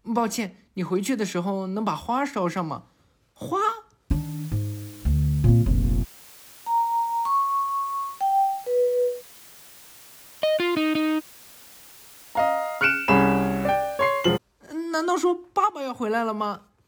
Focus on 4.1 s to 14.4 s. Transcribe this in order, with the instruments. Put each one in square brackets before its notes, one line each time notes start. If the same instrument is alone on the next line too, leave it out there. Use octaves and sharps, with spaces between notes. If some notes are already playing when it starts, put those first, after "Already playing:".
[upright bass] D#3 D4
G#2
D2
A#2 C4
F1 A#1
[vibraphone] A#5
C#6
G5
B4
[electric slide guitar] D#5
F4
D#4
D#4
[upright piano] D#5 F5 A#5
F6 F#6 C#7 D7 E7
C2 C#4 G#4 B5 E7
D5 G5
C#5 C6 C7
E1 F3 F#7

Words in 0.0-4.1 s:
抱歉，你回去的时候能把花烧上吗？花？